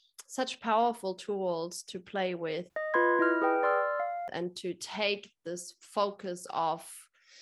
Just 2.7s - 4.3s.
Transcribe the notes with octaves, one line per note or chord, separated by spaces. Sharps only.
D#5
F4 B4 B5 C6 G#6
E4 D#5 F6
G#4 B4 G5 F6
D5 C6 E6 F6
F5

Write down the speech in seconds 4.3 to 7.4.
and to take this focus off